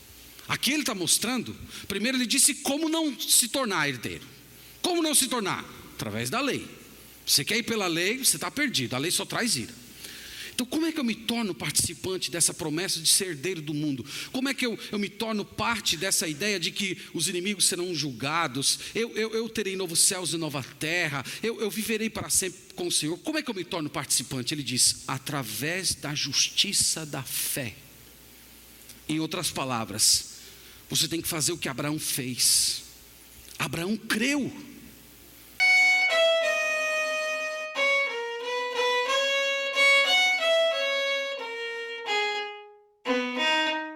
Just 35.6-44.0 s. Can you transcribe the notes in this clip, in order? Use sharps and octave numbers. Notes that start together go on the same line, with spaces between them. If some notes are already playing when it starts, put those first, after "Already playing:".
Already playing: F#5
E5
D#5
C#5
A#4
B4
B4
C#5
C#5
F#5
E5
C#5
A#4
G#4
B3
D#4